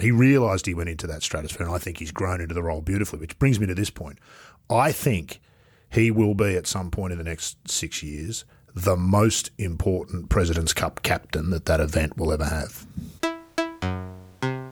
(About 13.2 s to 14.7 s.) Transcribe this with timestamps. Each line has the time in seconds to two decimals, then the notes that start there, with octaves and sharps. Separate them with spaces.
13.23 E4
13.58 E4
13.82 F#2
14.42 C3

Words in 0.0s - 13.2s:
He realised he went into that stratosphere and I think he's grown into the role beautifully, which brings me to this point. I think he will be at some point in the next six years the most important President's Cup captain that that event will ever have.